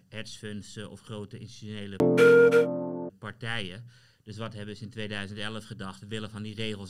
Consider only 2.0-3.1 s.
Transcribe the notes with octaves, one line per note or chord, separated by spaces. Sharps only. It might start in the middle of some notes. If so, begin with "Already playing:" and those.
Already playing: C3 F3 A3 D4
A#4
A#4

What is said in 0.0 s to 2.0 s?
hedge funds eh, of grote institutionele